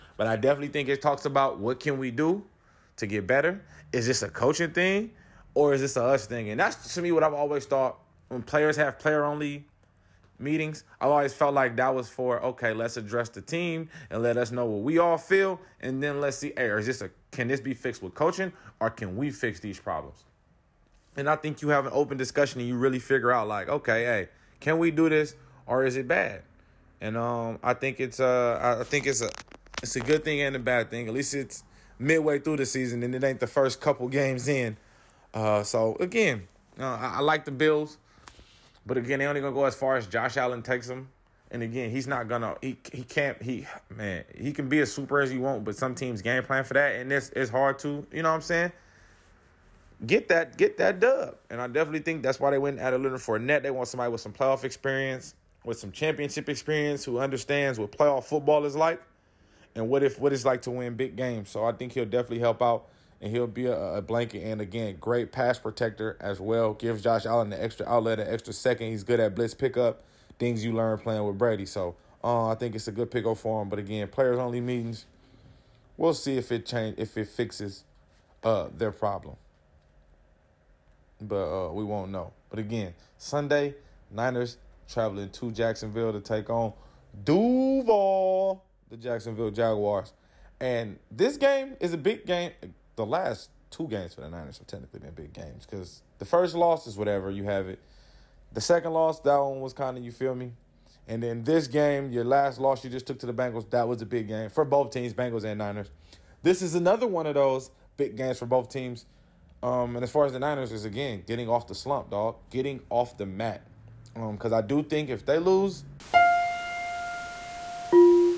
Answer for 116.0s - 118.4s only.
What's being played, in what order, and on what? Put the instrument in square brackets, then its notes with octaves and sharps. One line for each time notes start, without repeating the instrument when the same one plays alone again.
[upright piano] F5
[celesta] F4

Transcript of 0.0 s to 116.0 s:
But I definitely think it talks about what can we do to get better. Is this a coaching thing, or is this a us thing? And that's to me what I've always thought. When players have player only meetings, I've always felt like that was for okay, let's address the team and let us know what we all feel, and then let's see, hey, is this a can this be fixed with coaching, or can we fix these problems? And I think you have an open discussion and you really figure out like, okay, hey, can we do this or is it bad? And um, I think it's uh, I think it's a it's a good thing and a bad thing. At least it's midway through the season and it ain't the first couple games in. Uh, so again, uh, I, I like the Bills. But again, they only gonna go as far as Josh Allen takes them. And again, he's not gonna he he can't he man, he can be as super as you want, but some teams game plan for that and this is hard to, you know what I'm saying? Get that, get that dub. And I definitely think that's why they went at Leonard Fournette. They want somebody with some playoff experience, with some championship experience, who understands what playoff football is like and what if what it's like to win big games. So I think he'll definitely help out and he'll be a, a, blanket and again great pass protector as well. Gives Josh Allen the extra outlet, an extra second. He's good at blitz pickup, things you learn playing with Brady. So uh, I think it's a good pickup for him. But again, players only meetings. We'll see if it change if it fixes uh, their problem. But uh, we won't know. But again, Sunday, Niners traveling to Jacksonville to take on Duval, the Jacksonville Jaguars. And this game is a big game the last two games for the Niners have technically been big games because the first loss is whatever you have it. The second loss, that one was kind of you feel me, and then this game, your last loss you just took to the Bengals, that was a big game for both teams, Bengals and Niners. This is another one of those big games for both teams. Um, and as far as the Niners is again getting off the slump, dog, getting off the mat. Um, because I do think if they lose